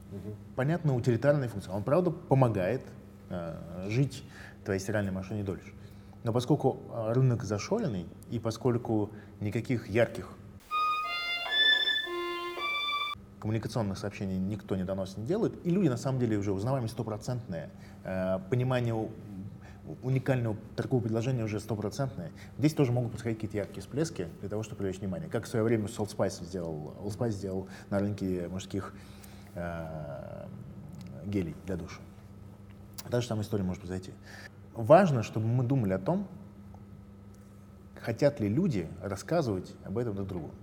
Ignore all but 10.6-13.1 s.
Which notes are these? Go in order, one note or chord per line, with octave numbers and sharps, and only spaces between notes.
D#6
F5
A6
F4
D6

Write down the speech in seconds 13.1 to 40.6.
коммуникационных сообщений никто не доносит, не делает, и люди на самом деле уже узнаваемость стопроцентная, э, понимание уникального торгового предложения уже стопроцентное. Здесь тоже могут происходить какие-то яркие всплески для того, чтобы привлечь внимание. Как в свое время Old Spice сделал, Old Spice сделал на рынке мужских э, гелей для душа. Та же самая история может произойти. Важно, чтобы мы думали о том, хотят ли люди рассказывать об этом друг другу.